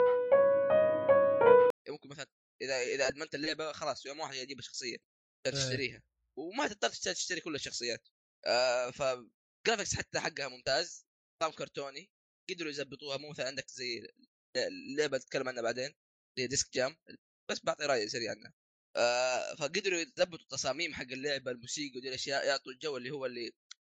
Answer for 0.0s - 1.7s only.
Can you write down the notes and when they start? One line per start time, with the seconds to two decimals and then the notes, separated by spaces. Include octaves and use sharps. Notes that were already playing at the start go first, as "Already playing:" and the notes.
Already playing: B4
0.32 C#5
0.70 D#5
1.09 C#5
1.41 A#4
1.46 B4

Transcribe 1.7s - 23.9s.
ممكن مثلا إذا إذا أدمنت اللعبة خلاص يوم واحد يجيب الشخصية تقدر إيه. تشتريها. وما تضطر تشتري- كل الشخصيات. آه ف graphics حتى حقها ممتاز نظام كرتوني قدروا يزبطوها. مو مثلا عندك زي اللعبة تتكلم عنها بعدين زي Disc Jam بس بعطي رأي سريع عنها. فقدروا يضبطوا التصاميم حق اللعبه الموسيقى ودي الأشياء يعطوا الجو اللي هو اللي